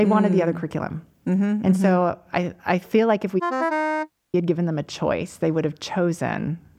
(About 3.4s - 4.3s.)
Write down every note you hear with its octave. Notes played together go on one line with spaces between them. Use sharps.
F4
C4
E4
D#4